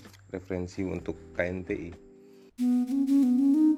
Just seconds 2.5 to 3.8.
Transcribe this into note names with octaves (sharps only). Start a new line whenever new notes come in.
B3
B3
C#4
C#4
B3
C#4
D#4